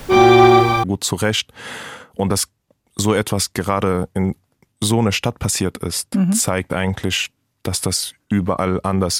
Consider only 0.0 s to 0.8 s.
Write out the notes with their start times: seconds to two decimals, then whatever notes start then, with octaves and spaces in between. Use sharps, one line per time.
0.10 A#2 F#4 G5 D6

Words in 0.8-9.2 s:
gut zurecht. Und dass so etwas gerade in so einer Stadt passiert ist, mhm. zeigt eigentlich, dass das überall anders